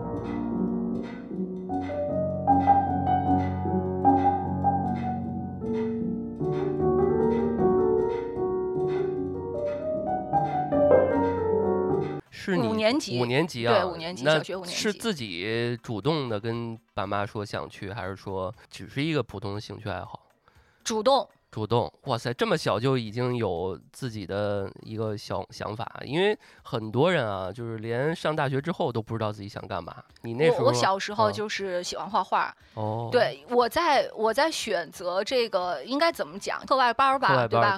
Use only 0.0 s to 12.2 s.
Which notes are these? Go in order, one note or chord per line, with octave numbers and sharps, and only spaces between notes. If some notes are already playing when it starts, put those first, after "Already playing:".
Already playing: A#1 A#2 A#4
G2
F#3
C3
F#3
F#2 F#5
D5
F#1 D#5
F#2 G5
G5
F#1 F#5
F#5
F#2 F#5
F#3
F#2 G5
G5
F#1
G5
A#2 F#5
F#5
C2
A#2 A4
A#1
D3 F#4
G4
D#2 F#4
G4
A4
A#2 A#4
G4
A#1 F#4
A4
C3 A#4
C2 F#4
D3 F#4
G4
F#2
A#4
C3 D5
D#5
C2
F#5
D3 G5
F#5
F#2 D5
C5
F#2 A#4
A4
G3
F#4
D3 G4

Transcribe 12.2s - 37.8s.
是五年级，五年级啊，对，五年级，小学五年级。是自己主动的跟爸妈说想去，还是说只是一个普通的兴趣爱好？主动。主动，哇塞，这么小就已经有自己的一个小想法，因为很多人啊，就是连上大学之后都不知道自己想干嘛。你那时候，我小时候就是喜欢画画。哦，对，我在我在选择这个应该怎么讲课外班吧，对吧？